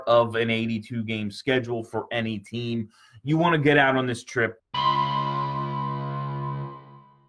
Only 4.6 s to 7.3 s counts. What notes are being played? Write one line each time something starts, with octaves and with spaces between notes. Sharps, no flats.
C#2 B5 C6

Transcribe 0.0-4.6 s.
of an 82 game schedule for any team you want to get out on this trip.